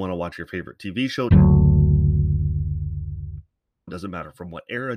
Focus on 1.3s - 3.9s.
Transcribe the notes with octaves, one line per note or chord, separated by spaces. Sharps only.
F#1 D2 F#3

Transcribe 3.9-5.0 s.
doesn't matter from what era,